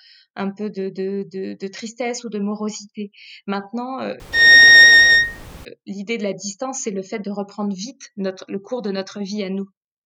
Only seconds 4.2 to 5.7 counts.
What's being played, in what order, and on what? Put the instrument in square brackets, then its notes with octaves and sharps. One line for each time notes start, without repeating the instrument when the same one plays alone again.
[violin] A#6